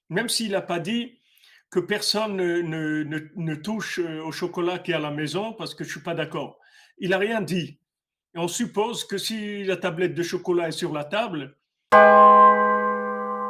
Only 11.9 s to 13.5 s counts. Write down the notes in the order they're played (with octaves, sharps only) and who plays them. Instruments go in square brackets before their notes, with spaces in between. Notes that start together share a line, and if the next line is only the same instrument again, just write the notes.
[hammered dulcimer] G#3 G4 B4 F#5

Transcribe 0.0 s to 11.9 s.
Même s'il n'a pas dit que personne ne, ne, touche au chocolat qui est à la maison parce que je suis pas d'accord. Il n'a rien dit. Et on suppose que si la tablette de chocolat est sur la table,